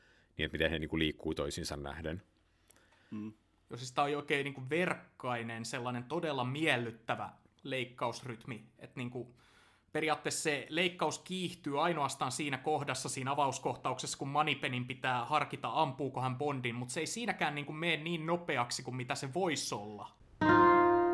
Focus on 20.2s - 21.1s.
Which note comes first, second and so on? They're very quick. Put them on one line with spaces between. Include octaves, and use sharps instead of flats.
D#4 C5 F4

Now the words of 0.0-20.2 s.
niin että miten he niin kuin liikkuu toisiinsa nähden. Mm. Jo, siis tämä on oikein niin kuin verkkainen, sellainen todella miellyttävä leikkausrytmi, että niin kuin, periaatteessa se leikkaus kiihtyy ainoastaan siinä kohdassa, siinä avauskohtauksessa, kun Manipenin pitää harkita, ampuuko hän Bondin, mutta se ei siinäkään niin kuin mene niin nopeaksi kuin mitä se voisi olla.